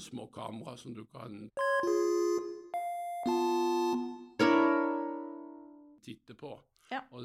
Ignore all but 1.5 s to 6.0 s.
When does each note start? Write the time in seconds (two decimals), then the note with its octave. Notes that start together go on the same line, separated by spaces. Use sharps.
1.57 C#5 C6 G#6
1.83 F4 G#4
2.74 F5
3.26 B3 F4 A5
4.39 D4 E4 A#4 C#5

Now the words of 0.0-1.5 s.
små kamera som du kan